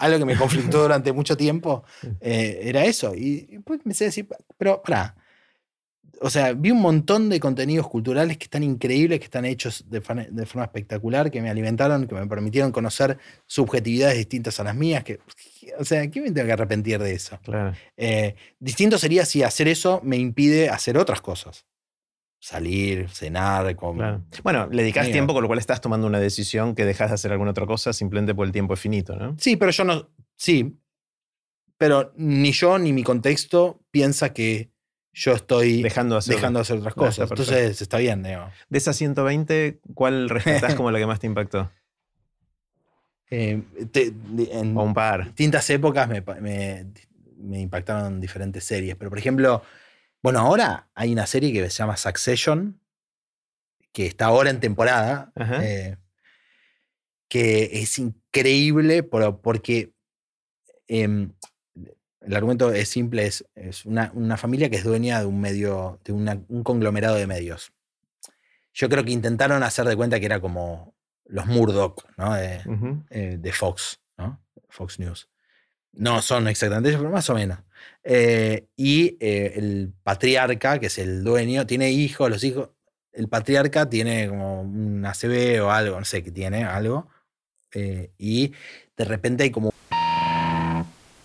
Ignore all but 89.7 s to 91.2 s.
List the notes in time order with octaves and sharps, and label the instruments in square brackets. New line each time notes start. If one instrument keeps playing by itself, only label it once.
[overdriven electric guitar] E2 A#5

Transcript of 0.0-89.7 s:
algo que me conflictó durante mucho tiempo eh, era eso. Y, y pues me sé decir, pero pará. O sea, vi un montón de contenidos culturales que están increíbles, que están hechos de, de forma espectacular, que me alimentaron, que me permitieron conocer subjetividades distintas a las mías. Que, o sea, ¿qué me tengo que arrepentir de eso? Claro. Eh, distinto sería si hacer eso me impide hacer otras cosas. Salir, cenar, com- claro. Bueno, le dedicas Mira. tiempo, con lo cual estás tomando una decisión que dejas de hacer alguna otra cosa simplemente por el tiempo es finito, ¿no? Sí, pero yo no. Sí. Pero ni yo ni mi contexto piensa que yo estoy Dejando de hacer. dejando de hacer otras No, está cosas. perfecto. Entonces está bien, digo. De esas 120, ¿cuál rescatás como la que más te impactó? Eh, te- en O un par. distintas épocas me, pa- me- me impactaron diferentes series. Pero, por ejemplo, bueno, ahora hay una serie que se llama Succession, que está ahora en temporada, eh, que es increíble por- porque em, el argumento es simple, es, es una, una familia que es dueña de un medio, de una- un conglomerado de medios. Yo creo que intentaron hacer de cuenta que era como los Murdoch, ¿no? De, eh, de Fox, ¿no? Fox News. No son exactamente ellos, pero más o menos. Eh, y eh, el patriarca, que es el dueño, tiene hijos, los hijos. El patriarca tiene como un ACB o algo, no sé qué tiene, algo. y de repente hay como